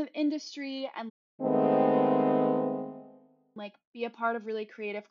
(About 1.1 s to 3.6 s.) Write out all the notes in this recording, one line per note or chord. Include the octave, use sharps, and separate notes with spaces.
D#3 G#3 A3 B3 C4